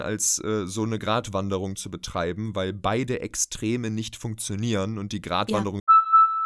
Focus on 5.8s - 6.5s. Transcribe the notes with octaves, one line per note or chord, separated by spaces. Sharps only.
E6
E6